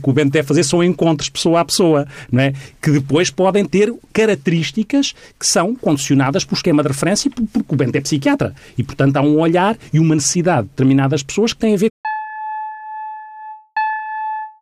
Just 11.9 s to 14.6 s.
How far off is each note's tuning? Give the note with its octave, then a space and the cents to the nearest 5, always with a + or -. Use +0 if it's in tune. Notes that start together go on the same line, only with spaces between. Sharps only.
A5 -30
A5 -25